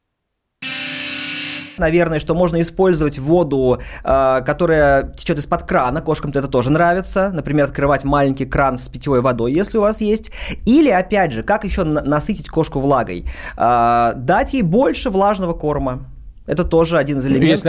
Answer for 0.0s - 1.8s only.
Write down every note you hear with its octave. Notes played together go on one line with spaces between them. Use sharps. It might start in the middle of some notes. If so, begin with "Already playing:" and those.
C4 D4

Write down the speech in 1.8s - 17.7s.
наверное, что можно использовать воду, а, которая течет из-под крана, кошкам-то это тоже нравится, например, открывать маленький кран с питьевой водой, если у вас есть. Или, опять же, как еще насытить кошку влагой? Дать ей больше влажного корма. Это тоже один из элементов. Если